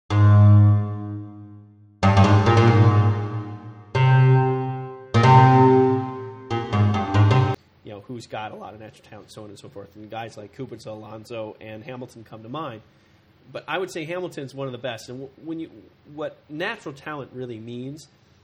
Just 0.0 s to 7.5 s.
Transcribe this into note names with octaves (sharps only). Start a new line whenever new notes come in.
G#2
G2
G2
G#2
A#2
A#2
G#2
C3
A#2
C3
A#2
G#2
G2
G#2
C3